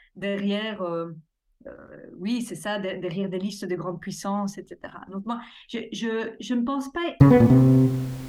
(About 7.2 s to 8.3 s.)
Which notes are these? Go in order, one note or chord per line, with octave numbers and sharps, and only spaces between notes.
C#3
B3
A#2
C3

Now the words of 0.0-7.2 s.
derrière. oui, c'est ça, derrière des listes de grandes puissances, etc. Donc moi, je, je, je ne pense pas.